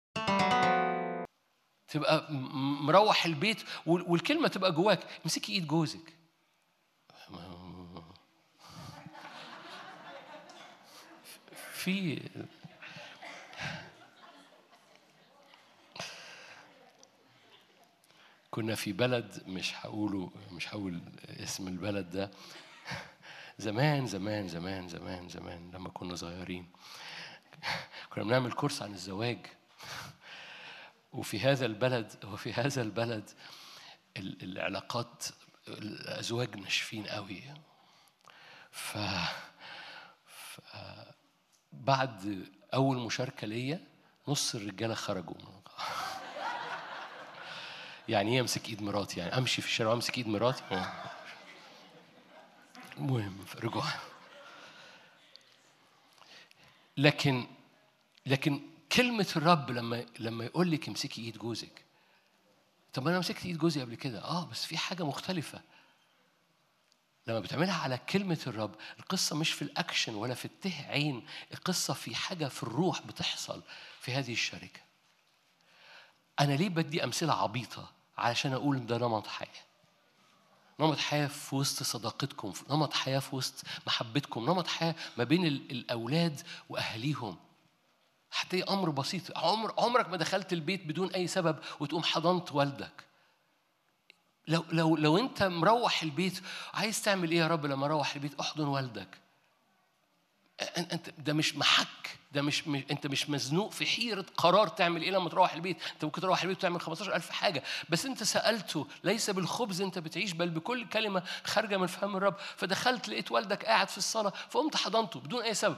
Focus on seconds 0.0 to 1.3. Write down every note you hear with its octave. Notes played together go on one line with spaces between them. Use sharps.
A3
G3
F#3
B3
F3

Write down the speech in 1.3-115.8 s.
تبقى مروح البيت والكلمة تبقى جواك امسكي إيد جوزك. في كنا في بلد مش هقوله مش هقول اسم البلد ده. زمان زمان زمان زمان زمان لما كنا صغيرين. كنا بنعمل كورس عن الزواج. وفي هذا البلد وفي هذا البلد العلاقات الأزواج ناشفين قوي. ف, ف بعد أول مشاركة ليا نص الرجالة خرجوا يعني إيه امسك ايد مراتي يعني امشي في الشارع وامسك ايد مراتي. المهم رجوع. لكن لكن كلمة الرب لما لما يقول لك امسكي ايد جوزك. طب أنا مسكت ايد جوزي قبل كده. آه بس في حاجة مختلفة. لما بتعملها على كلمة الرب القصة مش في الأكشن ولا في الته عين القصة في حاجة في الروح بتحصل في هذه الشركة. أنا ليه بدي أمثلة عبيطة علشان أقول ده نمط حياة؟ نمط حياة في وسط صداقتكم نمط حياة في وسط محبتكم نمط حياة ما بين الأولاد وأهليهم حتى أمر بسيط عمر عمرك ما دخلت البيت بدون أي سبب وتقوم حضنت والدك. لو لو لو أنت مروح البيت عايز تعمل إيه يا رب لما أروح البيت؟ أحضن والدك. أنت ده مش محك ده مش, أنت مش مزنوق في حيرة قرار تعمل إيه لما تروح البيت؟ أنت ممكن تروح البيت وتعمل 15000 حاجة. بس أنت سألته ليس بالخبز أنت بتعيش بل بكل كلمة خارجة من فم الرب. فدخلت لقيت والدك قاعد في الصلاة فقمت حضنته بدون أي سبب.